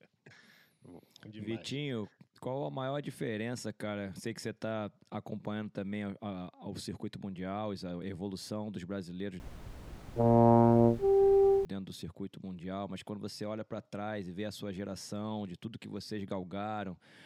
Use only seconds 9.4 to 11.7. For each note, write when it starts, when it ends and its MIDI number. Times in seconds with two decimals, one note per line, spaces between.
10.17 10.90 46
11.02 11.63 67